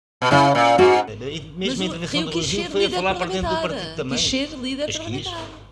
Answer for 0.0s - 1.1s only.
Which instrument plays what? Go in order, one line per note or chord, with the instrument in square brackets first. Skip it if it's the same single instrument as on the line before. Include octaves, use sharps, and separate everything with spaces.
[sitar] B2
[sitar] C#3 [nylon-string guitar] E4
[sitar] A#2
[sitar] G#2 [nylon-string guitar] F#4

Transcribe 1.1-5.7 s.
E mesmo mas a intervenção Rio do Rui Rio foi a falar para dentro do partido também. Quis ser líder parlamentar.